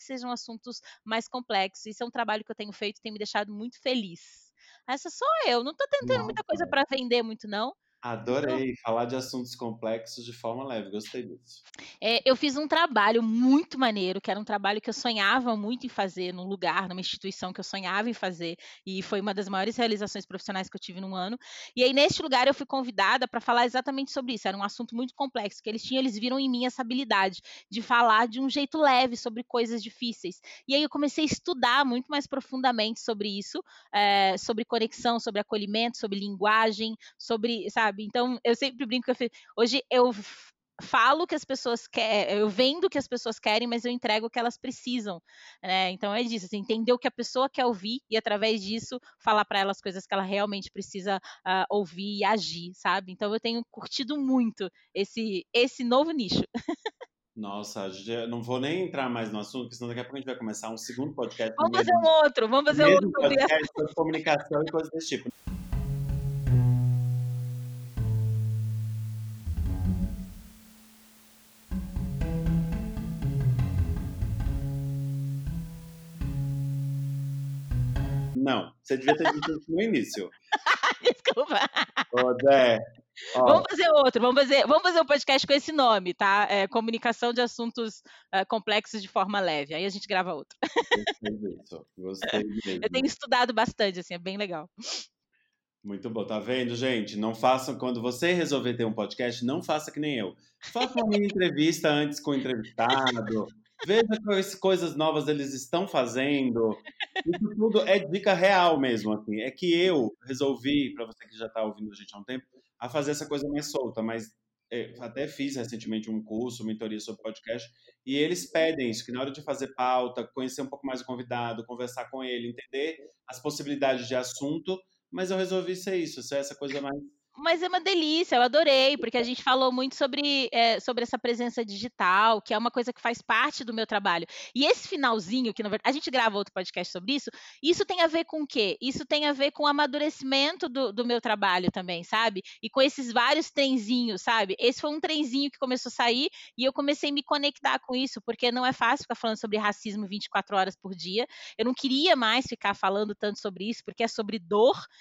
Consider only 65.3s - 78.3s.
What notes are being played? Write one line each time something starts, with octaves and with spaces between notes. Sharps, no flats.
F#3
C#3
C#3
B2
A2
E2
E2
F#2
F#3
A3
F#3
C#3
E3
E3
A3
E3
C#3
B2
F#2
E2
F#2
A2
E3
C#3
E3
C#3
B2
C#3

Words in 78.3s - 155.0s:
Não, você devia ter dito isso no início. Desculpa. Ô, Zé, Vamos fazer outro, vamos fazer, vamos fazer um podcast com esse nome, tá? É, comunicação de assuntos uh, complexos de forma leve. Aí a gente grava outro. Gostei disso. Gostei mesmo. Eu tenho estudado bastante, assim, é bem legal. Muito bom, tá vendo, gente? Não façam, quando você resolver ter um podcast, não faça que nem eu. Faça uma mini entrevista antes com o entrevistado. Veja quais coisas novas eles estão fazendo. Isso tudo é dica real mesmo, assim. É que eu resolvi, para você que já está ouvindo a gente há um tempo, a fazer essa coisa mais solta, mas é, até fiz recentemente um curso, mentoria sobre podcast, e eles pedem isso, que na hora de fazer pauta, conhecer um pouco mais o convidado, conversar com ele, entender as possibilidades de assunto, mas eu resolvi ser isso, ser essa coisa mais mas é uma delícia, eu adorei, porque a gente falou muito sobre, é, sobre essa presença digital, que é uma coisa que faz parte do meu trabalho. E esse finalzinho, que na verdade, a gente grava outro podcast sobre isso, isso tem a ver com o quê? Isso tem a ver com o amadurecimento do, do meu trabalho também, sabe? E com esses vários trenzinhos, sabe? Esse foi um trenzinho que começou a sair e eu comecei a me conectar com isso, porque não é fácil ficar falando sobre racismo 24 horas por dia. Eu não queria mais ficar falando tanto sobre isso, porque é sobre dor,